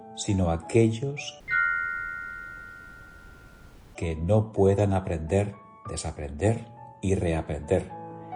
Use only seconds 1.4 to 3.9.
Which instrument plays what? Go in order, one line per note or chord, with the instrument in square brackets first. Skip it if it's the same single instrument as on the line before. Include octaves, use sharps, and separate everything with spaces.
[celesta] F6 F#6 A#6 C7